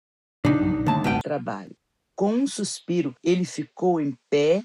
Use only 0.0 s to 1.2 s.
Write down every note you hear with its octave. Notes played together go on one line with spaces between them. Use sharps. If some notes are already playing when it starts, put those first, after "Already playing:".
A#2 C#3 F3 D4 D#4
B1 G2 F#3
B1
D#2 D3 A3 A5
D1 A1 B2 G#3 B3 G5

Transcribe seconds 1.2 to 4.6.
trabalho. Com um suspiro, ele ficou em pé